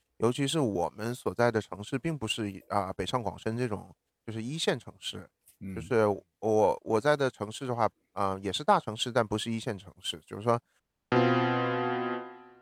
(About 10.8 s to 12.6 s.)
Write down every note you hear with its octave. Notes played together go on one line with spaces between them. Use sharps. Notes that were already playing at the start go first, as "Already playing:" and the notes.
B2 C4 F4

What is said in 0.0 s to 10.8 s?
尤其是我们所在的城市，并不是啊北上广深这种就是一线城市，就是我我在的城市的话，呃也是大城市，但不是一线城市，就是说，